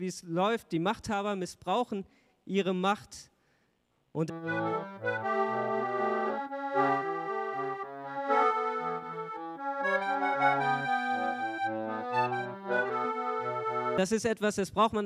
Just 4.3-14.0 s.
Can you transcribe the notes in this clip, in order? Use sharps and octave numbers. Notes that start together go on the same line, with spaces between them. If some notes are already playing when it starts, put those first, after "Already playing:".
Already playing: E3
A2 B4
A4
G3
A2
B4
A3 G4
B2
B2
A3
C#4
C#4
C#3 G4
E3
A3
C#3
C#3
C#4
B3 A4
B3
E3
E3
E3
C#4
G3 C#5
G5
C#4
F#5
C#3
F#5
B3 G5
B3
A2
A2
A2
B3
B2 A5
G5
G3
B2
B4
G4
B3 A4
B3
B2
B2